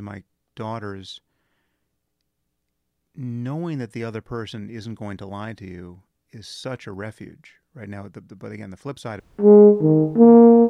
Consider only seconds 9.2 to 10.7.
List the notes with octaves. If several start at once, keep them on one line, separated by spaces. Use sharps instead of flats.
G#3
D#3
A#3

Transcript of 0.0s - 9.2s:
my daughters, knowing that the other person isn't going to lie to you is such a refuge right now. The, the, but again, the flip side